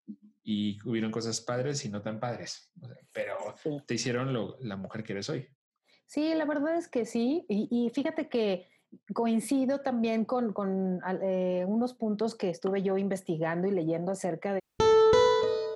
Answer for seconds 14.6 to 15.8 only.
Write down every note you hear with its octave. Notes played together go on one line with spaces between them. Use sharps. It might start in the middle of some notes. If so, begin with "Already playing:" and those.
A4
B4
D#5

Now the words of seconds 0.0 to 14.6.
y hubieron cosas padres y no tan padres, pero te hicieron la mujer que eres hoy. Sí, la verdad es que sí. Y, fíjate que coincido también con, con eh, unos puntos que estuve yo investigando y leyendo acerca de